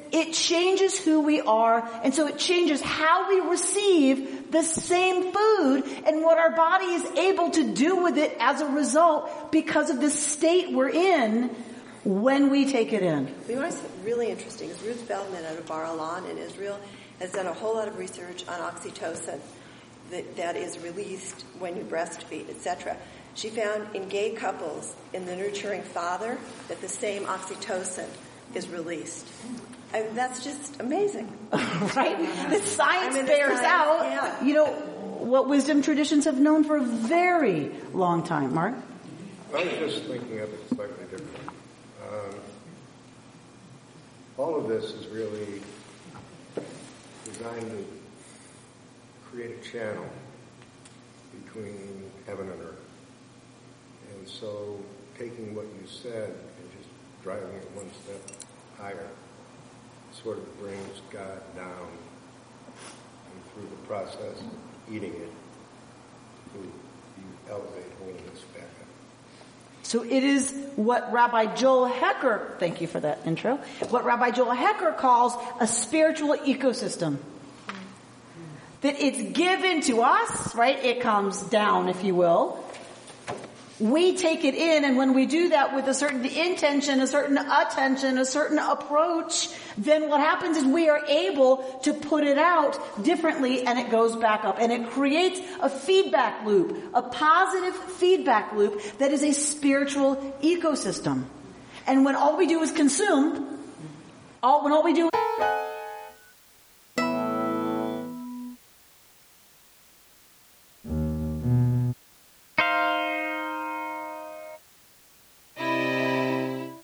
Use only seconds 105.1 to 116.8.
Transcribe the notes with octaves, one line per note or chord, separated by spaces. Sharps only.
A4 A#4 G#5 A#5 B5
A4 C5 D#5 F#5 G#5 F#6
A2 E3 B3 E5 B5
D#2
B2
D#4 C5 F5
C3 E4 D5 D#5